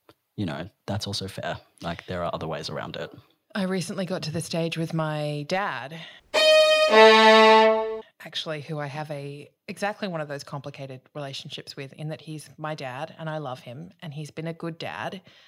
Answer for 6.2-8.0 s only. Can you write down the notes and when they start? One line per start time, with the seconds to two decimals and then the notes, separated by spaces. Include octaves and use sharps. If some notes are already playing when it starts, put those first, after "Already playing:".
6.36 D#5
6.91 A3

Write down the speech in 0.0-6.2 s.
you know, that's also fair. Like, there are other ways around it. I recently got to the stage with my dad,